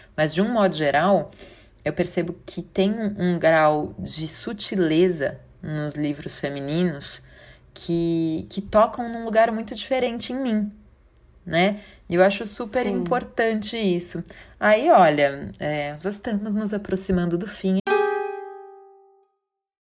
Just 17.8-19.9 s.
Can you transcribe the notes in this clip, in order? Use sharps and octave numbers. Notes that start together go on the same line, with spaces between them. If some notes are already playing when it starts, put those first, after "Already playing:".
G4 G#4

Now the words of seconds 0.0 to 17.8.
Mas de um modo geral, eu percebo que tem um, um grau de sutileza nos livros femininos que, que tocam num lugar muito diferente em mim né? E eu acho super Sim. importante isso. Aí, olha, é, já estamos nos aproximando do fim.